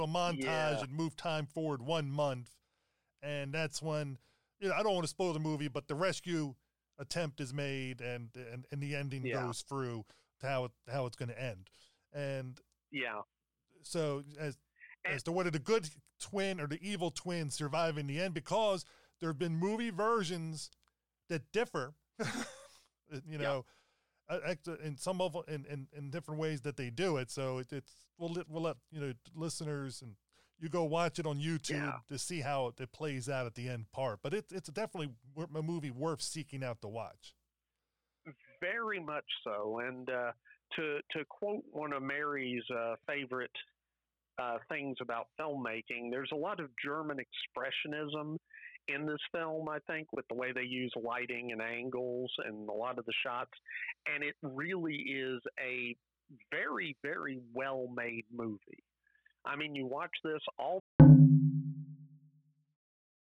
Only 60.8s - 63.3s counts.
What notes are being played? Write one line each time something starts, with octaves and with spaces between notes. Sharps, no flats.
D3 D#3 C4